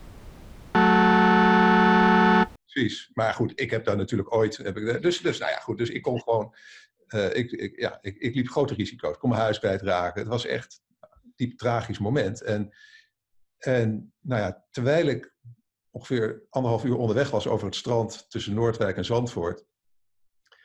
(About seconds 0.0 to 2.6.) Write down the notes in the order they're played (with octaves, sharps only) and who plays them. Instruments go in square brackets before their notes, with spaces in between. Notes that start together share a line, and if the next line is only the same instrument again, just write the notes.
[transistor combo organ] F#3 A3